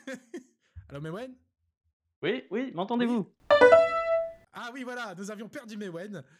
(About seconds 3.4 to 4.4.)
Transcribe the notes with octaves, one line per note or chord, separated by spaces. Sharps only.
D5
B4
E5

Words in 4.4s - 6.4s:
Ah oui, voilà, nous avions perdu Mewen.